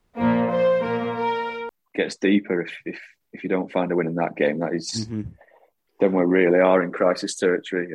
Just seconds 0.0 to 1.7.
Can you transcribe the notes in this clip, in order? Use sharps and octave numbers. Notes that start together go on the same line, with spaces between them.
A#2 F3 A#3
C5
A#2 A#3 A#4
A#4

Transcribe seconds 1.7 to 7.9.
gets deeper if if if you don't find a win in that game. That is, mm-hmm. then we really are in crisis territory.